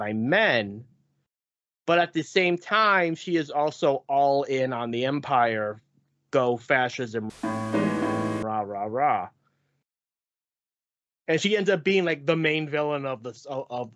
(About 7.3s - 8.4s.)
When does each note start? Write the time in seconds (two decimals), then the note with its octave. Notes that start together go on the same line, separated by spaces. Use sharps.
7.43 A2
7.73 E3 G#3 B3 D#4
8.02 A2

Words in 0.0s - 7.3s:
by men but at the same time, she is also all in on the empire. Go fascism,